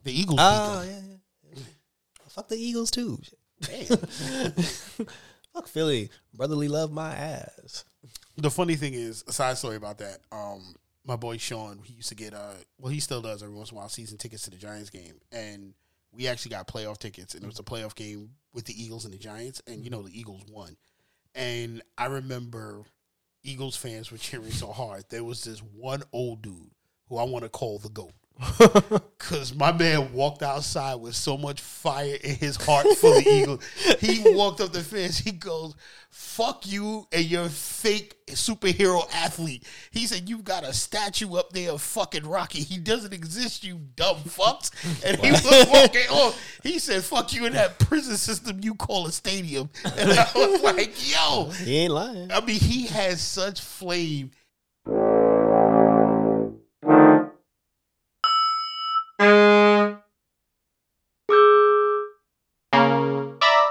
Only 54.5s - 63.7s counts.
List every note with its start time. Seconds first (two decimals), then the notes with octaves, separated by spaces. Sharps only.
54.88 A1
56.86 D3 D#3 F3 A3
58.24 E6
59.20 G#3
61.29 G#4 D6 E6 G6
62.73 C#3 A#3
63.41 D5 E5 A#5 B5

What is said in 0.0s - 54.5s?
The Eagles. Oh beat yeah, yeah. Fuck the Eagles too. them. Fuck Philly. Brotherly love my ass. The funny thing is, a side story about that. Um, my boy Sean, he used to get uh, well, he still does every once in a while season tickets to the Giants game, and we actually got playoff tickets, and it was a playoff game with the Eagles and the Giants, and you know the Eagles won, and I remember Eagles fans were cheering so hard. There was this one old dude who I want to call the goat. Cause my man walked outside with so much fire in his heart for the Eagles. He walked up the fence. He goes, "Fuck you and your fake superhero athlete." He said, "You've got a statue up there of fucking Rocky. He doesn't exist, you dumb fucks." And he was walking off. He said, "Fuck you in that prison system you call a stadium." And I was like, "Yo." He ain't lying. I mean, he has such flame